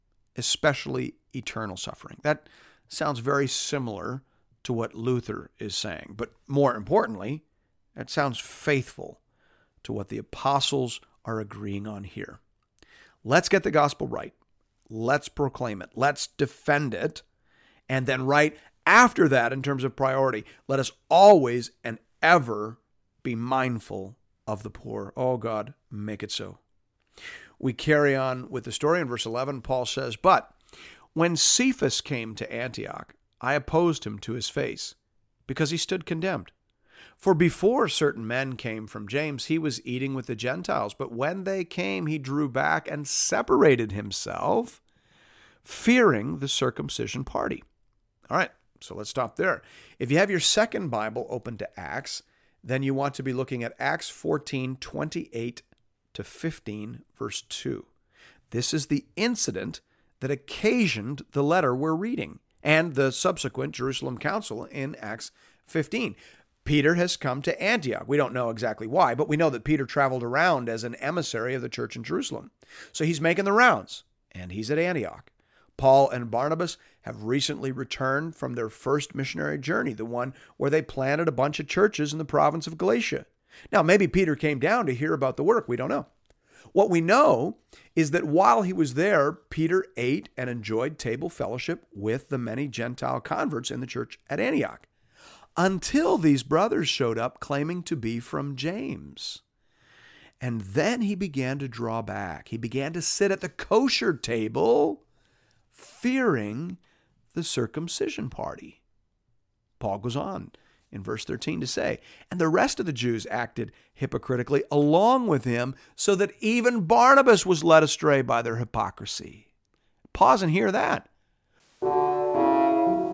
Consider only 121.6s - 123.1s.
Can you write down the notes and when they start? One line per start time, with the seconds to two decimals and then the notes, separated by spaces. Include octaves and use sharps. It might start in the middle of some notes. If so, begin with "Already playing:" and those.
121.82 D3 F#4
122.34 C#3 E4
122.86 F#3